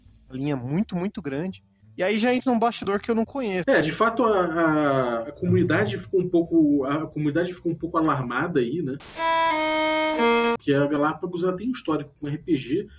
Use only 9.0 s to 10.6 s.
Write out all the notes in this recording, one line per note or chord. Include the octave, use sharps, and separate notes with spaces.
E4
D#4
A#3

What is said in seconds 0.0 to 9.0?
linha muito, muito grande. E aí já entra um bastidor que eu não conheço. É, de fato a, a- a comunidade ficou um pouco a comunidade ficou um pouco alarmada aí, né?